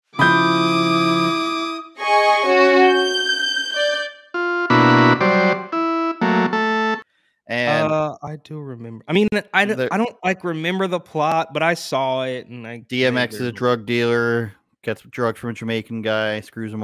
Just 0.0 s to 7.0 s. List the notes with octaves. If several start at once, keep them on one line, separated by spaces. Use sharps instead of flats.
C#3 F3 E4 B5 D6 D#6 G6
G#4 D#5 G#5 C#6
C#4 F#4
G6
D5 G6
F4
B2 A#3 D4 E4 F#4 B5
F#3 G3 C5 D5
E4
F#3 A3 A#3
A3 A4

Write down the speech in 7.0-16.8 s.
And uh, I do remember. I mean, I don't, the- I don't like remember the plot, but I saw it and I DMX is a drug dealer, gets drugs from a Jamaican guy, screws him